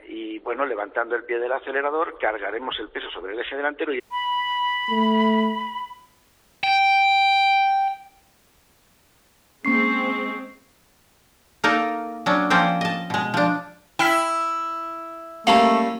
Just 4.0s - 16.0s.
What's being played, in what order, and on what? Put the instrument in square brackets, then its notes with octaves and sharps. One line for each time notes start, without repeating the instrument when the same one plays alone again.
[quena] B5
[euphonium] A3
[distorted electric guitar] G5
[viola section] G#3 C4 [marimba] A#3 C#4 [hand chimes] C#6 C7
[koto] A#3 D#4 A4 A#4 D5
F#3 C#4 D4
F3 A#3 C4 C#4 C5 D5
D#5 A5
B2 G#3
F3 D4
[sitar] E4 [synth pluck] G5 F6 B6
[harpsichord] G3 A#3 C#4 [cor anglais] A3 [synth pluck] F5 A5 A#5